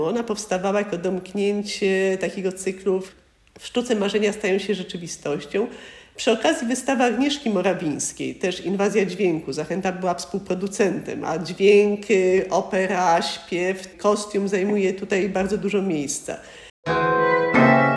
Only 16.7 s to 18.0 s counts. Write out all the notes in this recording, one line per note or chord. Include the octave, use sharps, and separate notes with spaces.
D2 E3 F#4 G#4 C5
B4
C#3 A#3 C4 C#4 G4 A4 D#5 E5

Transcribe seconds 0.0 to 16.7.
Ona powstawała jako domknięcie takiego cyklu w sztuce marzenia stają się rzeczywistością. Przy okazji wystawa Agnieszki Morawińskiej, też Inwazja Dźwięku. Zachęta była współproducentem, a dźwięk, y, opera, śpiew, kostium zajmuje tutaj bardzo dużo miejsca.